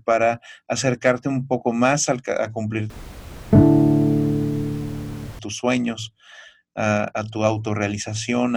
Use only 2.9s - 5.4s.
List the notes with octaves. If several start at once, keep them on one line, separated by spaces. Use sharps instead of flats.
A2 D3 A3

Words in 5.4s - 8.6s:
tus sueños, a, tu autorrealización,